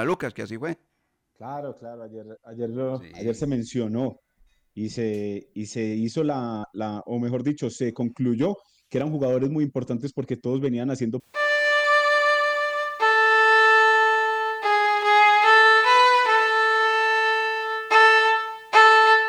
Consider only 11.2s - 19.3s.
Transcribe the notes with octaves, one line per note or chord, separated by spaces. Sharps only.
D5
A4
G#4
G#4
A4
B4
A4
A4
A4